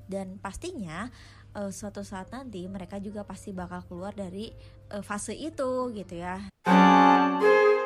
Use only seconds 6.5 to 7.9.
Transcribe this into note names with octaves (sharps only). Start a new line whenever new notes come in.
F#3 C4 C#4 F#4 G#4 C5 D5 A5
C4 G#4 A#4 C5 C6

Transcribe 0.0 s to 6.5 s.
Dan pastinya uh, suatu saat nanti mereka juga pasti bakal keluar dari uh, fase itu gitu ya.